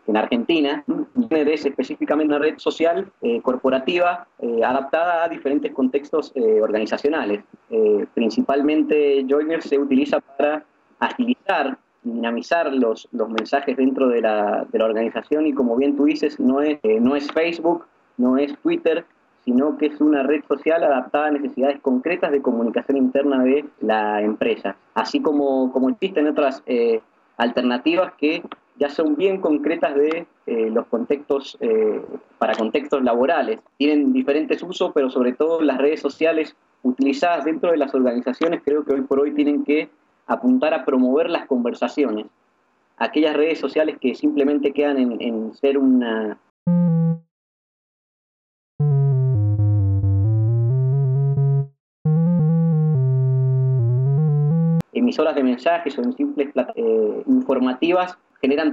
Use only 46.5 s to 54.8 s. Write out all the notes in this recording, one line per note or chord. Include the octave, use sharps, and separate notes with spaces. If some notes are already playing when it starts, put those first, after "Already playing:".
F3
E3
D3
C#3
C3
G#2
G#2
G2
G2
A2
A#2
C3
C#3
C3
C#3
C#3
D#3
E3
F3
D#3
E3
D#3
C3
A#2
B2
C3
C#3
D#3
D3
E3